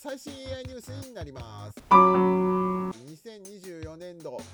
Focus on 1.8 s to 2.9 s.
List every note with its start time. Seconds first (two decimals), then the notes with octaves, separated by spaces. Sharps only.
1.91 F#3 B5 D6
2.14 F#3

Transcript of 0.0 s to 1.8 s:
最新 AI ニュースになります。